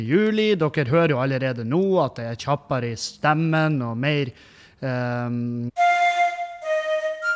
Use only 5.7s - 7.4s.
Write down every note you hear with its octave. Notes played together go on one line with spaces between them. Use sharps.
F5
D#5
F6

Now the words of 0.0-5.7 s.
juli. Dere hører jo allerede nå at det er kjappere i stemmen og mer eh,